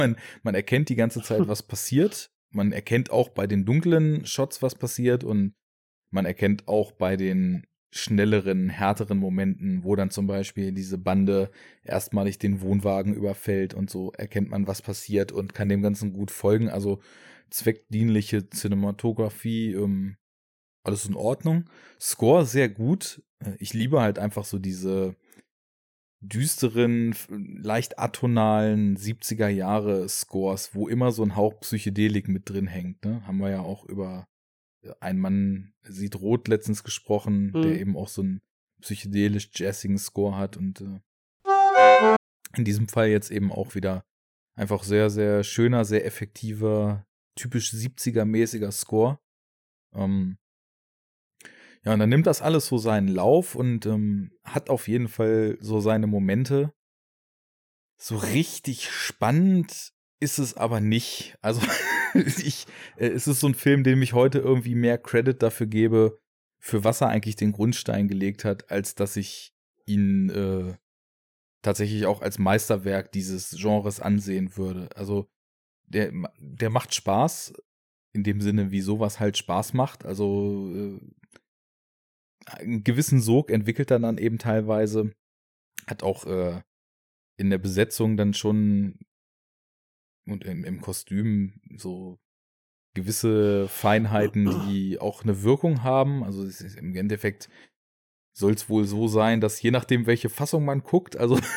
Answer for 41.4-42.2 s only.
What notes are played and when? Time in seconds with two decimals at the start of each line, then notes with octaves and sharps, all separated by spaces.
41.47 G4
41.74 C5 F#5
42.01 A3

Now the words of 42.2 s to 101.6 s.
in diesem Fall jetzt eben auch wieder einfach sehr, sehr schöner, sehr effektiver, typisch 70er-mäßiger Score. Ähm, ja, und dann nimmt das alles so seinen Lauf und ähm, hat auf jeden Fall so seine Momente, so richtig spannend ist es aber nicht. Also ich, äh, es ist so ein Film, dem ich heute irgendwie mehr Credit dafür gebe, für was er eigentlich den Grundstein gelegt hat, als dass ich ihn äh, tatsächlich auch als Meisterwerk dieses Genres ansehen würde. Also der, der macht Spaß in dem Sinne, wie sowas halt Spaß macht. Also äh, einen gewissen Sog entwickelt er dann eben teilweise. Hat auch äh, in der Besetzung dann schon und im, im Kostüm so gewisse Feinheiten, die auch eine Wirkung haben. Also im Endeffekt soll es wohl so sein, dass je nachdem, welche Fassung man guckt, also